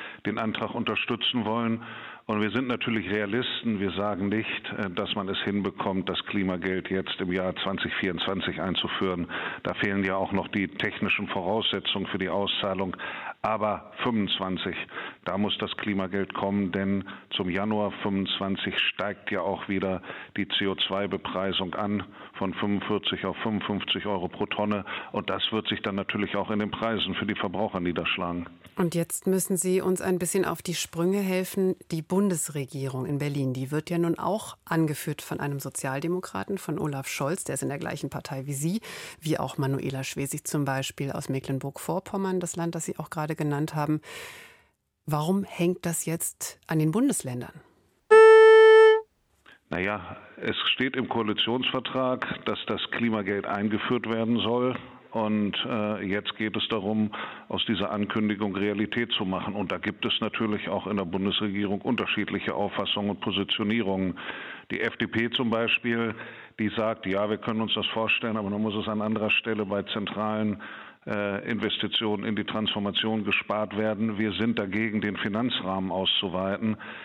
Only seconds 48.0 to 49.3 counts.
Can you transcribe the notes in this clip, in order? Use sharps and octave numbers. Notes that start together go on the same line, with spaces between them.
A4